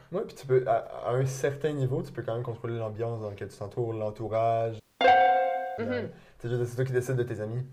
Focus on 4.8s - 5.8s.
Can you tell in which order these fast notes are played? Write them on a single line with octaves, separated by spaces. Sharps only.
F5 C5 F#5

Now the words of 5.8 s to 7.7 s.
Mhm. dire, C'est toi qui décides de tes amis.